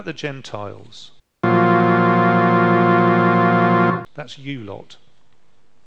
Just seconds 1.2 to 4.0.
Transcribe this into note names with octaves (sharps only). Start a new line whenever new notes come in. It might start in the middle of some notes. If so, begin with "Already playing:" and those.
A#2 F3 F#3 F4